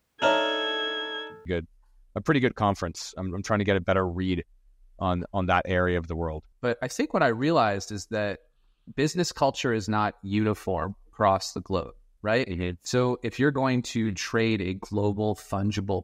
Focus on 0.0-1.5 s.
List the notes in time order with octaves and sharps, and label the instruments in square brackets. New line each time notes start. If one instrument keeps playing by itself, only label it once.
[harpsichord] D4 D#4 A#5 [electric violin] A4 G#6 [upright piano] C#5 E5 F6